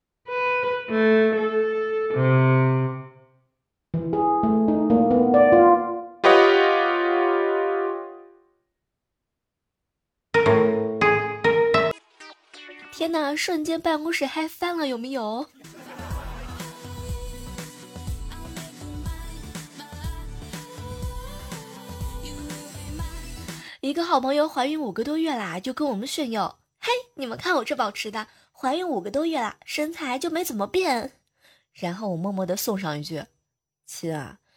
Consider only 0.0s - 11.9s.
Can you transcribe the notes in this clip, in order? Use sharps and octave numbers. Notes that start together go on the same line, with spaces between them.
B4
A3
A4
C3
E3
G#4
A3
D#4
A#3
B3
D5
F4
F4 G4 B4 C#5 D#5 F#5
A#4
A2
G#4
A#4
E5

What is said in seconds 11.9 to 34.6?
天哪，瞬间办公室嗨翻了，有没有？一个好朋友怀孕五个多月啦，就跟我们炫耀：“嘿，你们看我这保持的，怀孕五个多月啦，身材就没怎么变。”然后我默默的送上一句：“亲啊，